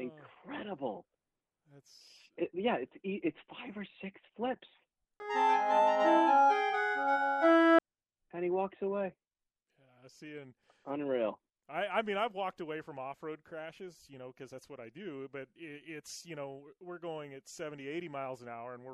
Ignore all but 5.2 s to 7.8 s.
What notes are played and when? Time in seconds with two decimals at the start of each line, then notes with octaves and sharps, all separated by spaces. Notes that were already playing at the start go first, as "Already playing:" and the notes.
Already playing: G#4
5.29 A#5
5.35 C4 A5
5.48 G5
5.52 G#5
5.58 G#3
5.69 A5
5.81 C4
5.86 A#5
5.99 A#5
6.04 E4 A5
6.26 C#4 G#5
6.49 G#4 G5
6.73 G#4 F#5
6.96 C#4
7.07 F#5
7.18 C#4
7.41 E4 E5